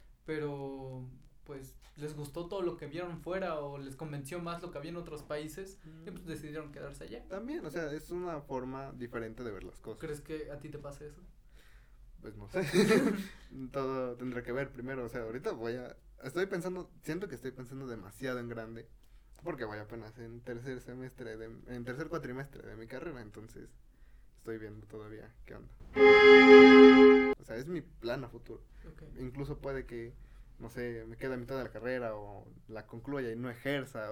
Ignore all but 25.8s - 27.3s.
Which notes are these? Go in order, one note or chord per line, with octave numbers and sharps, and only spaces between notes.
C4 G#4